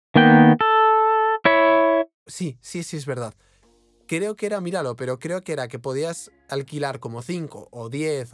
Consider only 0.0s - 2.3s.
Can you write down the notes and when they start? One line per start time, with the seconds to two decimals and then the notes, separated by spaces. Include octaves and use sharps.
0.16 D#3 A#3 B3 G5
0.61 A4
1.45 E4 C#5 B5